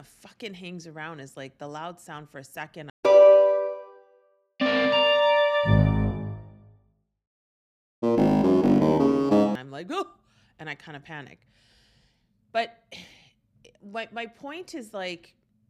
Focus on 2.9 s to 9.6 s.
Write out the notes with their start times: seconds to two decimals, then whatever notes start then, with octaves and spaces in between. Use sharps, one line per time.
3.05 G4 B4 D5
4.61 C4 A#4 D5
4.93 A#5
5.67 G#1
8.02 A#2
8.17 G#1
8.43 F#2
8.63 G1
8.81 D#2
9.00 C#3
9.31 G#2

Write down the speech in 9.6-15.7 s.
I'm like, oh, and I kind of panic. But my, my point is like,